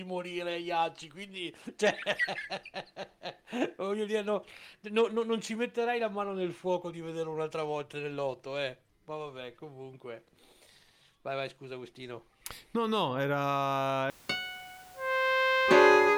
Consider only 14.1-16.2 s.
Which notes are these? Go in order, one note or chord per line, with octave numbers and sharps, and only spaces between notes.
F#5
C5
D4 F#4 G#4 B4 C#5